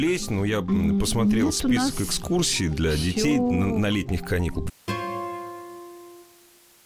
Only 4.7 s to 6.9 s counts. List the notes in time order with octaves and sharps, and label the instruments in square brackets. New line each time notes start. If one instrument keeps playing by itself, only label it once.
[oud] F4 C5 C#5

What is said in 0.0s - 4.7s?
лесть, но я посмотрел Нет, список экскурсий для все... детей на, на летних каникулах.